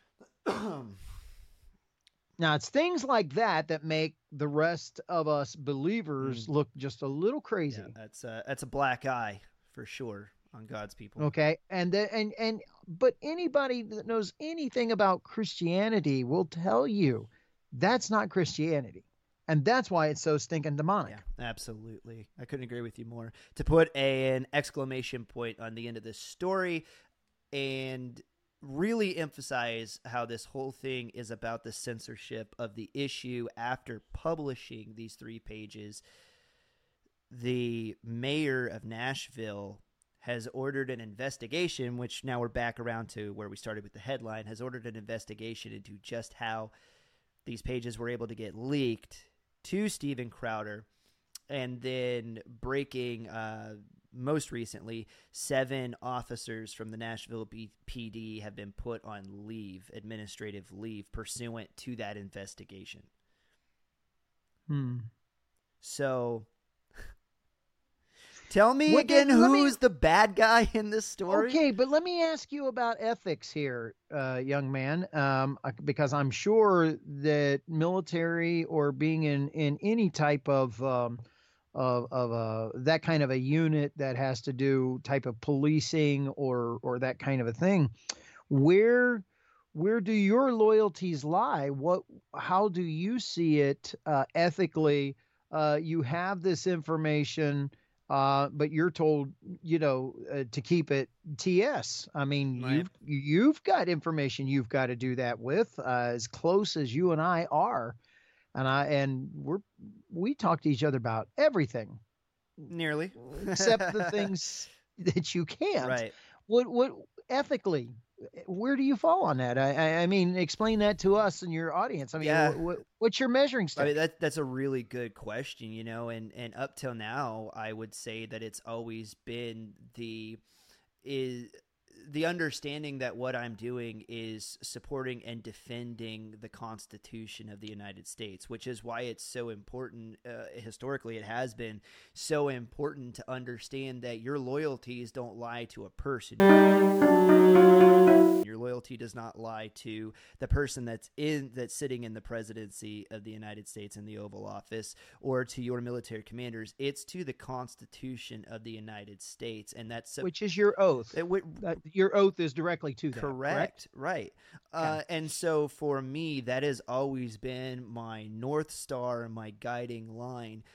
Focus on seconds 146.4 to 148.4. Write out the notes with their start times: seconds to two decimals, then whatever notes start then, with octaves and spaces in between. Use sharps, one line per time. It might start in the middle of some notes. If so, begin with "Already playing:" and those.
Already playing: G3
146.49 D#4
147.02 F#3 D4
147.29 D#4
147.55 F4
147.81 F4
148.07 E4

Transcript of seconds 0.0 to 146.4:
now it's things like that that make the rest of us believers mm. look just a little crazy. Yeah, that's a, that's a black eye for sure on God's people. Okay, and the, and and but anybody that knows anything about Christianity will tell you that's not Christianity. And that's why it's so stinking demonic. Yeah, absolutely. I couldn't agree with you more. To put a, an exclamation point on the end of this story and really emphasize how this whole thing is about the censorship of the issue after publishing these three pages. The mayor of Nashville has ordered an investigation, which now we're back around to where we started with the headline, has ordered an investigation into just how these pages were able to get leaked to Steven Crowder, and then breaking uh, most recently, seven officers from the Nashville B- PD have been put on leave, administrative leave, pursuant to that investigation. Hmm. So Tell me what, again who's me, the bad guy in this story. Okay, but let me ask you about ethics here, uh, young man, um, because I'm sure that military or being in, in any type of um, of, of a, that kind of a unit that has to do type of policing or or that kind of a thing, where where do your loyalties lie? What how do you see it uh, ethically? Uh, you have this information uh, but you're told, you know, uh, to keep it TS. I mean, right. you've you've got information you've got to do that with, uh, as close as you and I are, and I and we're we talk to each other about everything, nearly, except the things that you can't. Right. What what ethically? Where do you fall on that? I, I mean, explain that to us and your audience. I mean, yeah. what, what's your measuring stick? I mean, that that's a really good question, you know, and and up till now, I would say that it's always been the is the understanding that what I'm doing is supporting and defending the Constitution of the United States, which is why it's so important. Uh, historically, it has been so important to understand that your loyalties don't lie to a person.